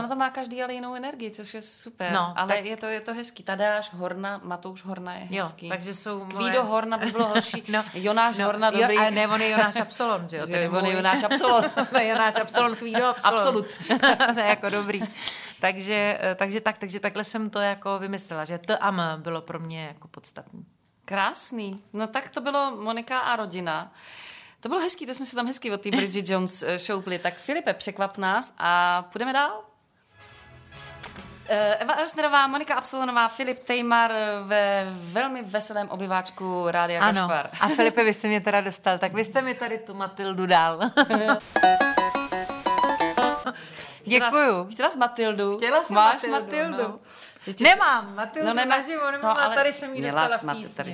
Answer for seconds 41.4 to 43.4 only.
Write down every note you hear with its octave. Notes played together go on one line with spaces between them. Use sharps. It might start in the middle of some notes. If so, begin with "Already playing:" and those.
G#5
F#3 F#5
C#4 G#5
F#3 B5
C#4
F#3
C#4
F#3 B5
B5
C#4
A5
E3 A5
B3 D4